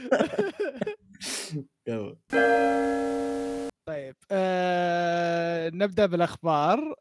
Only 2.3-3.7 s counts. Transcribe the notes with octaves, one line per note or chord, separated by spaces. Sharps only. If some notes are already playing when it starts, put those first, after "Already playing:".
C#4 A#4 D5 F5